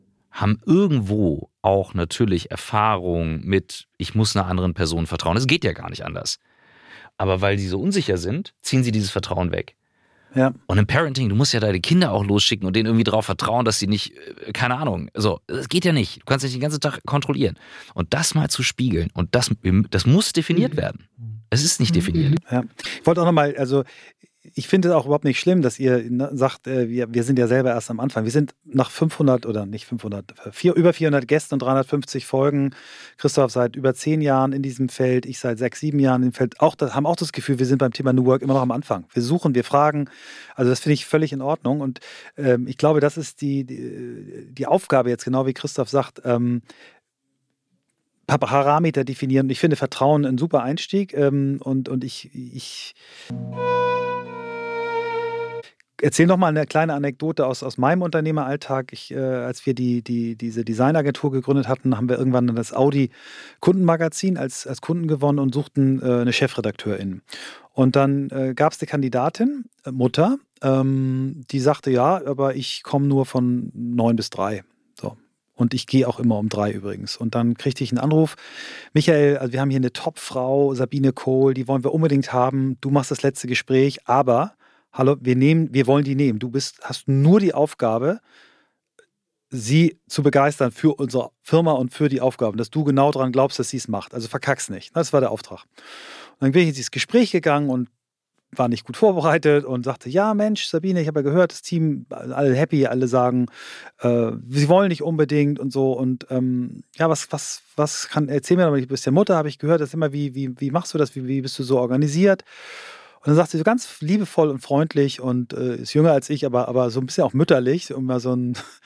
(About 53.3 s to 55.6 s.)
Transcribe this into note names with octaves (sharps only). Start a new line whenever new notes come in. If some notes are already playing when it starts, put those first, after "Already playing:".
Already playing: B2 F#3 A#3
B4
A#4